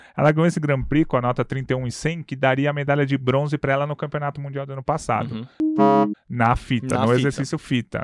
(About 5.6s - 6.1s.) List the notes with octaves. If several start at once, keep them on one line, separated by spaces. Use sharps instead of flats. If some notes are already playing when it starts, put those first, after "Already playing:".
Already playing: D#4
C#3 G#3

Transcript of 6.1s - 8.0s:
na fita, Na no fita. exercício fita.